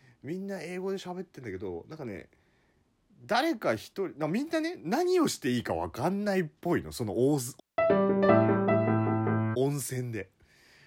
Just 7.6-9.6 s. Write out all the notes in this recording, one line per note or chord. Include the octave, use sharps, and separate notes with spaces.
E5
G3 D5
G3
D5
A2 E5
G3
A2 E5
A2
A2
A2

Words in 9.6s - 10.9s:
泉で。